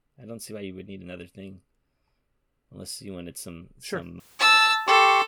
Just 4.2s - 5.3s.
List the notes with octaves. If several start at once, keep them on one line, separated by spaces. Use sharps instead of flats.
A5 E6
G4 A4 C6 C#6